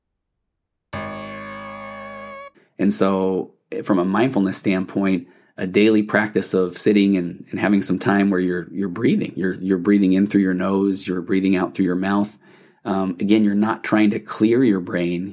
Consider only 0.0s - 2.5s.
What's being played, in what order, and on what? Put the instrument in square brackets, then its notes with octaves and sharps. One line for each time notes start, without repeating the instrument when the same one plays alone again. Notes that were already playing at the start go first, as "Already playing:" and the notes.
[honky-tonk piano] G#1 [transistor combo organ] C#5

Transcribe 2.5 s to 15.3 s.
And so, from a mindfulness standpoint, a daily practice of sitting and, and having some time where you're you're breathing, you're you're breathing in through your nose, you're breathing out through your mouth, um, again, you're not trying to clear your brain.